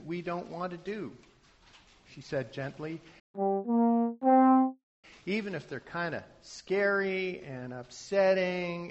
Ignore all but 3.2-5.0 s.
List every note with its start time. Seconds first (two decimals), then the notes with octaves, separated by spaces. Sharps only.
3.38 G3
3.67 A#3
4.24 C4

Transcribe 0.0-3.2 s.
we don't want to do, she said gently,